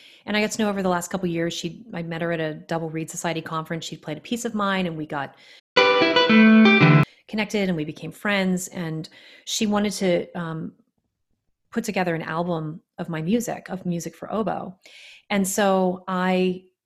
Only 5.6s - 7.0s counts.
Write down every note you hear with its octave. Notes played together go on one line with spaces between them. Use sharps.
G4 B4
E4
B4
A3
G4
D3 E3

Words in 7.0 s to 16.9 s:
connected and we became friends. And she wanted to um, put together an album of my music, of music for oboe. And so I